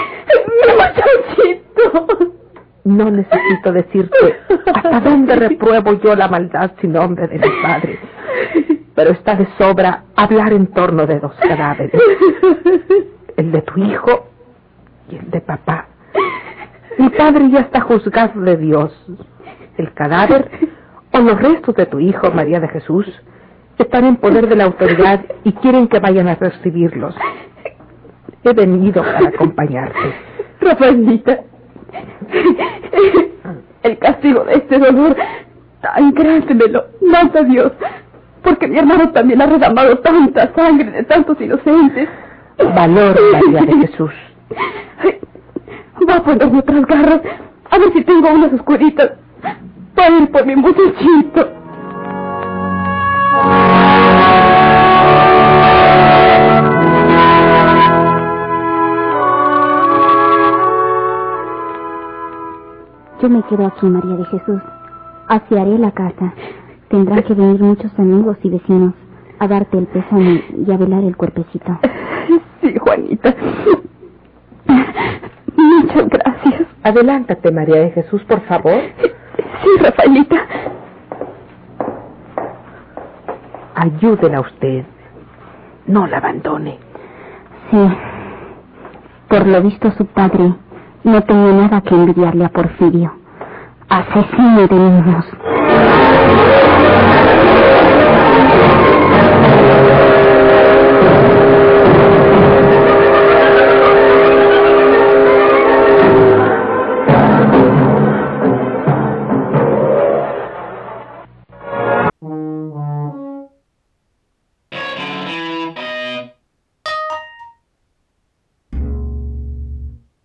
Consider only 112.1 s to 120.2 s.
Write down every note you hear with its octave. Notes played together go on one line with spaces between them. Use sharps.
D#3
D3
C#4
C2 C#5
F#2 D3
E3
B2 D#5
D#5
A#5
D#1 C#2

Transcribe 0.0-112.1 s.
¡Mi muchachito! No necesito decirte hasta dónde repruebo yo la maldad sin nombre de mi padre. Pero está de sobra hablar en torno de dos cadáveres. El de tu hijo y el de papá. Mi padre ya está juzgado de Dios. El cadáver o los restos de tu hijo, María de Jesús, están en poder de la autoridad y quieren que vayan a recibirlos. He venido para acompañarte. Rafaelita, el castigo de este dolor tan grande me lo manda Dios, porque mi hermano también ha derramado tanta sangre de tantos inocentes. Valor, María de Jesús. Va a ponerme otras garras, a ver si tengo unas oscuritas para ir por mi muchachito. Yo me quedo aquí, María de Jesús. Asearé la casa. Tendrán que venir muchos amigos y vecinos a darte el pésame y a velar el cuerpecito. Sí, Juanita. Muchas gracias. Adelántate, María de Jesús, por favor. Sí, Rafaelita. Ayúdela a usted. No la abandone. Sí. Por lo visto su padre no tenía nada que envidiarle a Porfirio. Asesino de niños.